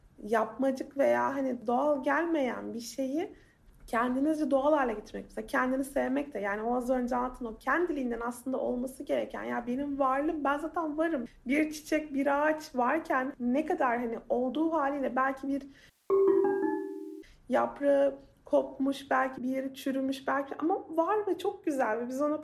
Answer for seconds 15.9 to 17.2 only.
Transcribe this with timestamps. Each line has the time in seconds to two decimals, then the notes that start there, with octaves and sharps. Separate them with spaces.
16.10 G4
16.28 F4
16.44 D4
16.62 D#4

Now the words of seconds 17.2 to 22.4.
yaprağı kopmuş belki bir yeri çürümüş belki ama var ve çok güzel ve biz ona